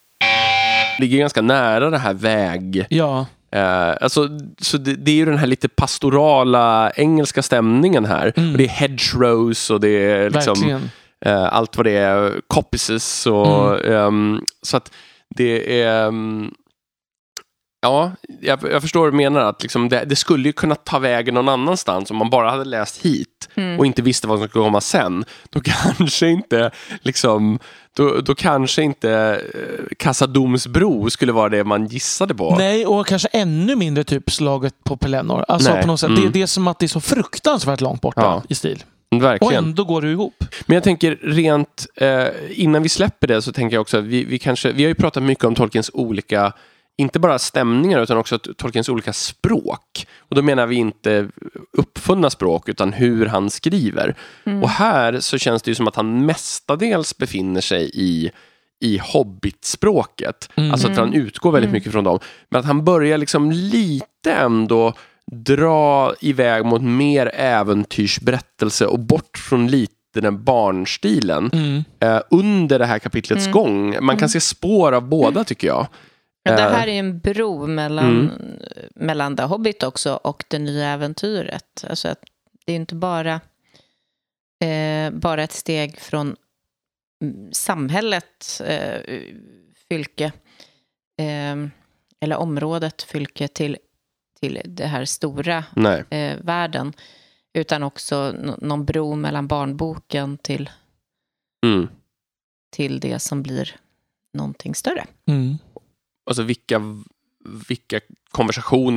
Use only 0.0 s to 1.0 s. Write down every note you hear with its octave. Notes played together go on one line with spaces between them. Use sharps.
C#5 G5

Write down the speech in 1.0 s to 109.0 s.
ligger ganska nära det här väg. Ja, Eh, alltså, så det, det är ju den här lite pastorala engelska stämningen här. Mm. Och det är hedgerows och det är liksom eh, allt vad det är, coppices och ehm, så att det är ehm, Ja, jag, jag förstår vad du menar. Att liksom det, det skulle ju kunna ta vägen någon annanstans om man bara hade läst hit Mm. och inte visste vad som skulle komma sen. Då kanske inte liksom, då, då kanske inte eh, Kassadomsbro skulle vara det man gissade på. Nej, och kanske ännu mindre typ slaget på Pelennor. Alltså Nej, på något sätt, mm. det, det är som att det är så fruktansvärt långt borta Ja. i stil. Och Verkligen. ändå går det ihop. Men jag tänker rent, eh, innan vi släpper det så tänker jag också att vi, vi kanske, vi har ju pratat mycket om Tolkiens olika, inte bara stämningar utan också Tolkiens olika språk. Och då menar vi inte uppfunna språk utan hur han skriver. Och här så känns det ju som att han mestadels befinner sig i i hobbitspråket. Mm. Alltså att han utgår väldigt mycket från dem. Men att han börjar liksom lite ändå dra iväg mot mer äventyrsberättelse och bort från lite den barnstilen Mm. eh, under det här kapitlets gång. Man kan se spår av båda tycker jag. Men det Eh, här är en bro mellan, mellan The Hobbit också och det nya äventyret. Alltså att det är inte bara, eh, bara ett steg från mm, samhället, eh, fylke, eh, eller området fylke till, till det här stora eh, världen. Utan också nå- någon bro mellan barnboken till, Mm. till det som blir någonting större. Mm. Alltså vilka, vilka konversation